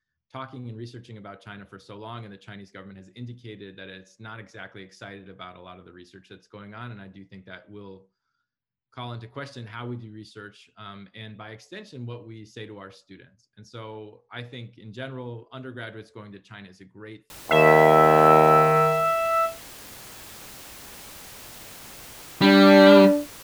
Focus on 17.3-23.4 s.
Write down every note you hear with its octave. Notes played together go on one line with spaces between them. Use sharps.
D#2 D#3 E5
G3 D4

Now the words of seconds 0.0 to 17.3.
talking and researching about China for so long, and the Chinese government has indicated that it's not exactly excited about a lot of the research that's going on. And I do think that will call into question how we do research um, and by extension what we say to our students and so i think in general undergraduates going to china is a great